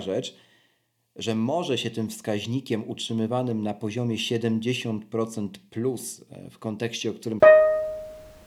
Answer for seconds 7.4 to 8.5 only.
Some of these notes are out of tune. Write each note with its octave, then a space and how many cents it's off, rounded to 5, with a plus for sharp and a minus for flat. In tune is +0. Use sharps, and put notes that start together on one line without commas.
D#5 +0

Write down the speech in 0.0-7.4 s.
rzecz– że może się tym wskaźnikiem utrzymywanym na poziomie 70% plus e, w kontekście, o którym